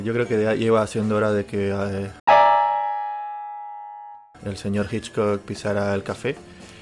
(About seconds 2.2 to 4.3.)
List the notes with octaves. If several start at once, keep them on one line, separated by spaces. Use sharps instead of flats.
D5 E5 G#5 A#5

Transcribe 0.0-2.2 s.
yo creo que ya lleva siendo hora de que eh,